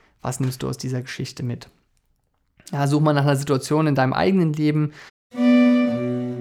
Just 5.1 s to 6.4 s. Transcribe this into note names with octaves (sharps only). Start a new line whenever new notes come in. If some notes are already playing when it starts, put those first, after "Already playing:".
B3 D5
B2